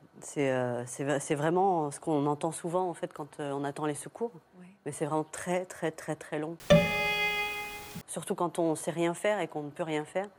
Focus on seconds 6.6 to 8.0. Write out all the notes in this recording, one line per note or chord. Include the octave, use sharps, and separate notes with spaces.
G#4 D5